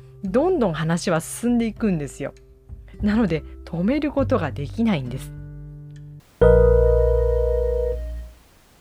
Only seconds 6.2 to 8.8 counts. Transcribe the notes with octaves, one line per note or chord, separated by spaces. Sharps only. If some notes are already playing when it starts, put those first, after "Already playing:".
A#1 A#4 B4 D#5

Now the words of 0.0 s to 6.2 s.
どんどん話は進んでいくんですよ。なので止めることができないんです。